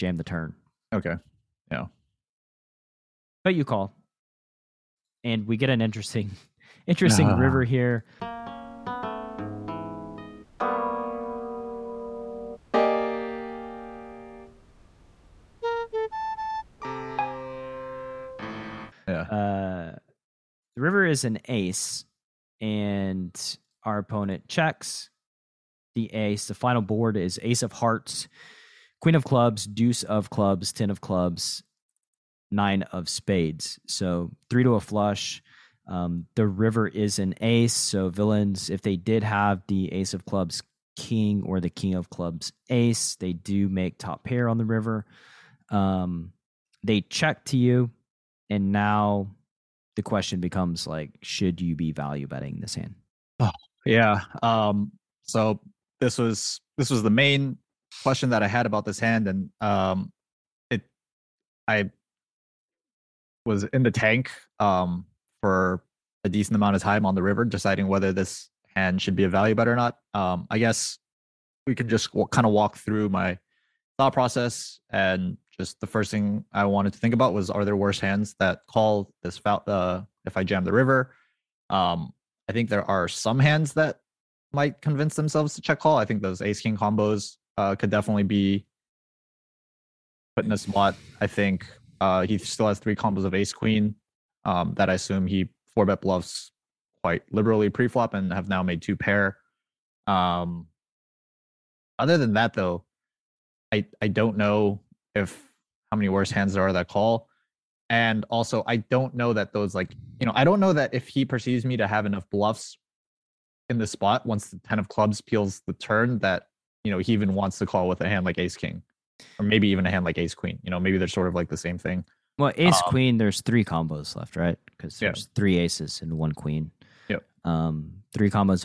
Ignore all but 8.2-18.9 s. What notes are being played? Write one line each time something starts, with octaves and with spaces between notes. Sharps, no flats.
A#3
C#4
B3
A3
G#2
E3
D#5
G3 A#3 B3 C#6
A#3 G4 D5 D#5 G#5
A#4
A4
A5
A5
C3 A4 A#5 D6
C5 G#5
G#1 A2